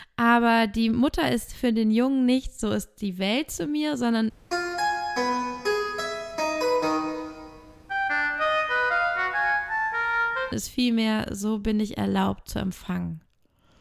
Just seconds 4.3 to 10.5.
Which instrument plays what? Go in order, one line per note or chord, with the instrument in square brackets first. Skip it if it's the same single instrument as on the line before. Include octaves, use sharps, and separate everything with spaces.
[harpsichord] F4
G#5
B3
G#4
E5
D#4
B4
D#3
[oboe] G5
D4
D#5
B4
F5
F#4
G#5
A5
A#4
C5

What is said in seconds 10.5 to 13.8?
ist vielmehr, so bin ich erlaubt zu empfangen.